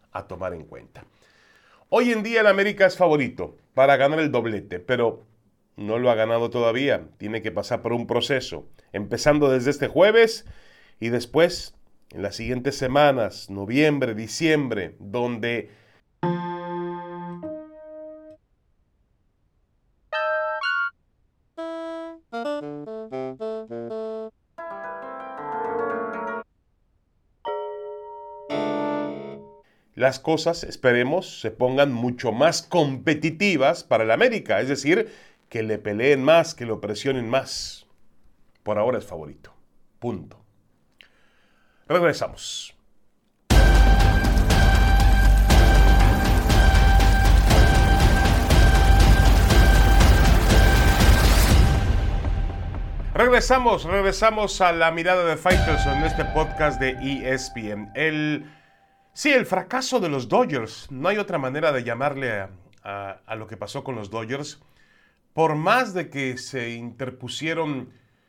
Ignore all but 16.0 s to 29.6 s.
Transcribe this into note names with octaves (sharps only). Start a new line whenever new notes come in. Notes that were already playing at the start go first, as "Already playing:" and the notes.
F3
D#4
D#5 A5 E6 G6
C#6 F6 F#6
E4
A#3
D4
D3
A3
C3
A3
A#2
A3
E4
G3
B4
C4
G5
D3
A#2
F#2
C#4
A2
F#3
A#4
G#4 D5 A#5
C#2 D3 A3 D4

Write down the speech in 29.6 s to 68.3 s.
las cosas, esperemos, se pongan mucho más competitivas para el América, es decir, que le peleen más, que lo presionen más. Por ahora es favorito. Punto. Regresamos. Regresamos, regresamos a la mirada de Fighters en este podcast de ESPN. El, sí, el fracaso de los Dodgers, no hay otra manera de llamarle a, lo que pasó con los Dodgers. Por más de que se interpusieron